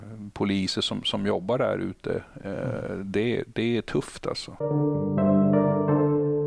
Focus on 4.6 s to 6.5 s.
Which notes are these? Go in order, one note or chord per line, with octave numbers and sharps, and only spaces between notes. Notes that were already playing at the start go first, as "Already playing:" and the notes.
Already playing: D3 A#4 D5
D3
G2
G2 C5 E5
D3
A#4 D5
D3
D3 A4 C5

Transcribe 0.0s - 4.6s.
poliser som, som jobbar där ute. Eh, det, det är tufft alltså.